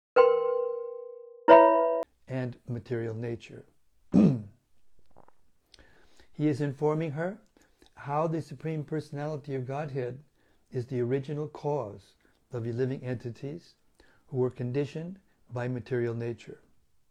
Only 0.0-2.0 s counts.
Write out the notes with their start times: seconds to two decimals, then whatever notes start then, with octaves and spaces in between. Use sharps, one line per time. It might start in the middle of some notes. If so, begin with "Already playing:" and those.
0.16 A#4 B4 G5 C6
1.48 E4 B4 C#5 E5 B5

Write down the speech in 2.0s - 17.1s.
and material nature. he is informing her how the Supreme Personality of Godhead is the original cause of the living entities who were conditioned by material nature.